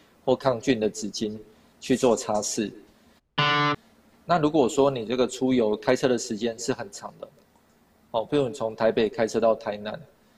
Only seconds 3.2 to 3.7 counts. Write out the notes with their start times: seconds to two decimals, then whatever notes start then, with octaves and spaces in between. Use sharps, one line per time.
3.39 D3